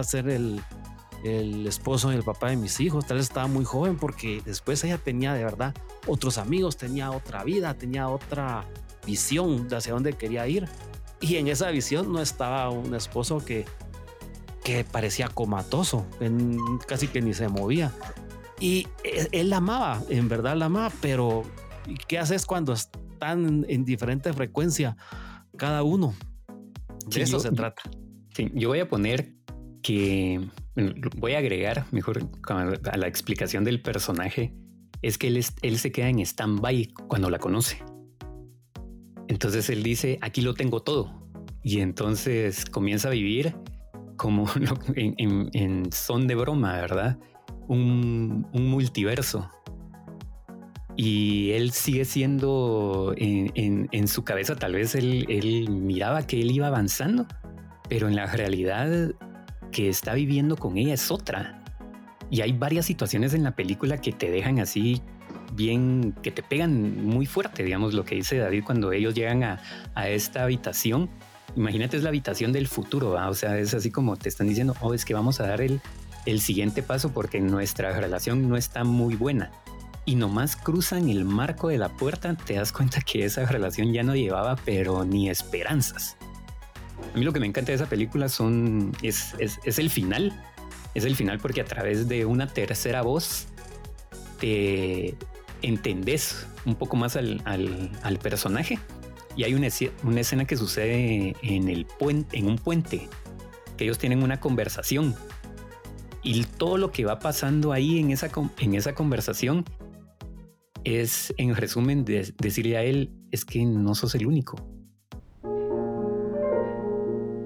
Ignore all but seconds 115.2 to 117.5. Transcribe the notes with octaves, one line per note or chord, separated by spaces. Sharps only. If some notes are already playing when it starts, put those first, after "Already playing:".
A#2 G#4
A#2
G#3
G#3
D5
C5
A#2 A#4
G#3
A#2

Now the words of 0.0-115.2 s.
ser el, el esposo y el papá de mis hijos. Tal vez estaba muy joven porque después ella tenía de verdad otros amigos, tenía otra vida, tenía otra visión de hacia dónde quería ir. Y en esa visión no estaba un esposo que, que parecía comatoso, casi que ni se movía. Y él, él la amaba, en verdad la amaba, pero ¿Y qué haces cuando están en diferente frecuencia cada uno? De eso se trata. Sí, yo voy a poner que voy a agregar mejor a la explicación del personaje es que él, él se queda en stand-by cuando la conoce. Entonces él dice, aquí lo tengo todo. Y entonces comienza a vivir como en, son de broma, ¿verdad? Un, un multiverso y él sigue siendo en, su cabeza, tal vez él, miraba que él iba avanzando, pero en la realidad que está viviendo con ella es otra. Y hay varias situaciones en la película que te dejan así bien, que te pegan muy fuerte, digamos, lo que dice David cuando ellos llegan a, esta habitación. Imagínate, es la habitación del futuro, o sea, es así como te están diciendo, oh, es que vamos a dar el, el siguiente paso porque nuestra relación no está muy buena y nomás cruzan el marco de la puerta, te das cuenta que esa relación ya no llevaba, pero ni esperanzas. A mí lo que me encanta de esa película son es, es, el final. Es el final porque a través de una tercera voz te entendés un poco más al, al, personaje. Y hay una, una, escena que sucede en el en un puente, que ellos tienen una conversación Y todo lo que va pasando ahí en esa, en esa conversación es, en resumen, decirle a él, es que no sos el único.